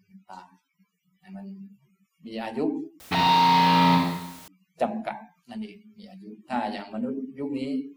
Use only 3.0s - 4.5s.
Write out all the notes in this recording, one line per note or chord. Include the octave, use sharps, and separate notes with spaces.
F2 A#5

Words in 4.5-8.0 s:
จำกัดนั่นเองมีอายุถ้าอย่างมนุษย์ยุคนี้